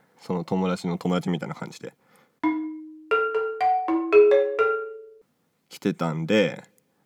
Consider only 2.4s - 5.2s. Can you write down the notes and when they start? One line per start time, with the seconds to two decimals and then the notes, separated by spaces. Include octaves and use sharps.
2.44 D#4
3.11 A4
3.35 A4
3.61 F#5
3.88 E4
4.13 G#4
4.31 C#5
4.59 A4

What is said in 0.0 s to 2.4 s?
その友達の友達みたいな感じで